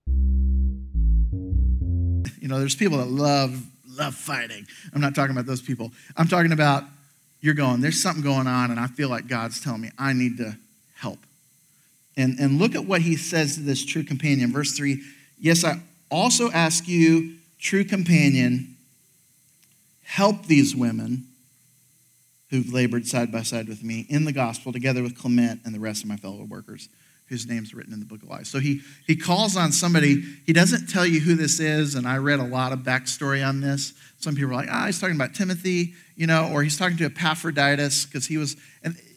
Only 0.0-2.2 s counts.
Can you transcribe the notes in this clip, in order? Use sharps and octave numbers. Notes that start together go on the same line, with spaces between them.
C2
A1
F#2
B1
F2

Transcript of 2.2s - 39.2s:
you know, there's people that love, love fighting. I'm not talking about those people. I'm talking about you're going, there's something going on, and I feel like God's telling me I need to. And, and look at what he says to this true companion. Verse 3 Yes, I also ask you, true companion, help these women who've labored side by side with me in the gospel, together with Clement and the rest of my fellow workers whose name's are written in the book of life. So he, he calls on somebody. He doesn't tell you who this is, and I read a lot of backstory on this. Some people are like, ah, he's talking about Timothy, you know, or he's talking to Epaphroditus because he was, and